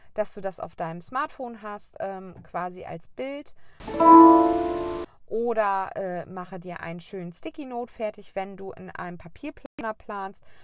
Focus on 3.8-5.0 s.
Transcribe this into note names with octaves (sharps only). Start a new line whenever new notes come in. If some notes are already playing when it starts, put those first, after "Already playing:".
A4
D5
E4
F4
D4